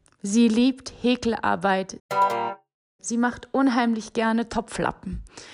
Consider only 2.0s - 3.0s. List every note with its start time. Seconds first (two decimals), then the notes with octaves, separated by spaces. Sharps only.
2.11 G3 B3
2.22 B3
2.30 A#2 A#3